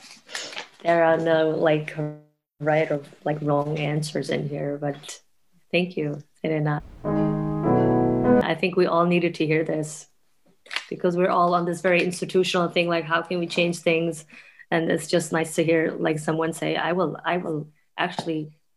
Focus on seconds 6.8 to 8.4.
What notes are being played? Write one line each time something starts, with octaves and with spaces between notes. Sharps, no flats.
D#3 G#3 D#4 G#4
B2 F#3 A3 E4
G#3 B3